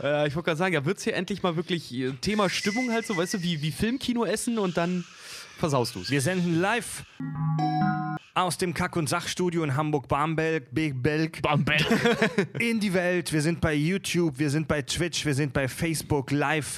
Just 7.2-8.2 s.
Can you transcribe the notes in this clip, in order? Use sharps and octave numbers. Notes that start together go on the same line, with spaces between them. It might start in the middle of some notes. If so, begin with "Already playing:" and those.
Already playing: D#3 C4
D#3
D#4 F#5
G3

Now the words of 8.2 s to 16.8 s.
aus dem Kack- und Sachstudio in Hamburg-Barmbek, Big Belk, in die Welt. Wir sind bei YouTube, wir sind bei Twitch, wir sind bei Facebook live.